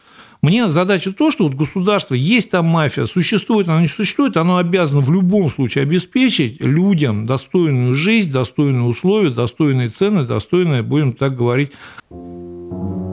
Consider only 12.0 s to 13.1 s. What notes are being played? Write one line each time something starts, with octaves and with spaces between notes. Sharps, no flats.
F2 F3
F#2 F#3
G2 G3
F#3